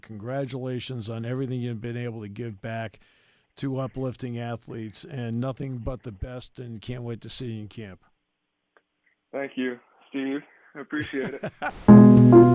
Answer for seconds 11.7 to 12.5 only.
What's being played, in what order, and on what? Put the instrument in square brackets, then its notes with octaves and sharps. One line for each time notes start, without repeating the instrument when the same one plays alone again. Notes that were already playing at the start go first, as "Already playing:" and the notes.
[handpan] B2 [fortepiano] G#3
[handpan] B2
[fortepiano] F4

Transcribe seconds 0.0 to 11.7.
Congratulations on everything you've been able to give back to uplifting athletes, and nothing but the best. And can't wait to see you in camp. Thank you, Steve. I appreciate it.